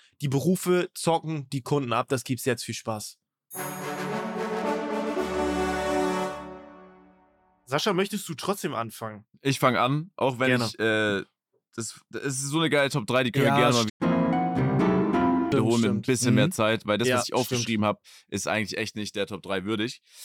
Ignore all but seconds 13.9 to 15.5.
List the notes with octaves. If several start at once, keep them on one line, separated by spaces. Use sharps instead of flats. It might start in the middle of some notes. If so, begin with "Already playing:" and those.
E3 F3 A#3 C4 D#4 E4
F#5
C#2 C3 D#3 G3
F#3 G#3 D#4 E4 G4 A4
C4 E4 F4 F5 B5